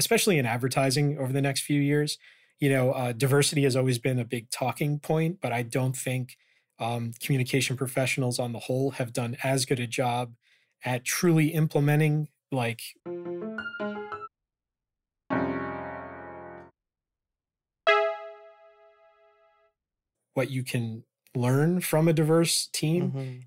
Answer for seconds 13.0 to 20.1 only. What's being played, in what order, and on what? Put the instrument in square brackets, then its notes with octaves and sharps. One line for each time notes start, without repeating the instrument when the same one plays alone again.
[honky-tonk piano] F3
F3
A3
F6
G#3
G#4
E6
[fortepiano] F2 C3 G3 G#3 C#4
[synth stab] G#4 E5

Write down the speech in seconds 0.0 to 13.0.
especially in advertising over the next few years. You know, uh, diversity has always been a big talking point, but I don't think um, communication professionals on the whole have done as good a job at truly implementing like